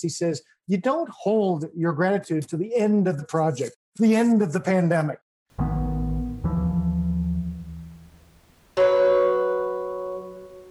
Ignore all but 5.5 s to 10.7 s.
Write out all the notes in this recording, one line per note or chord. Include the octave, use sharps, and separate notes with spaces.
A1 D#3 B3
D#2 E3 F3
F#3 B4